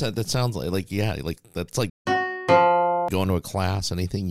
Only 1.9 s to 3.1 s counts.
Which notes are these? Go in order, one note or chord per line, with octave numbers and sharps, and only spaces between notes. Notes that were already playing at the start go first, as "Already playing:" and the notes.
F#4
F3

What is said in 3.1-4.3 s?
going to a class. Anything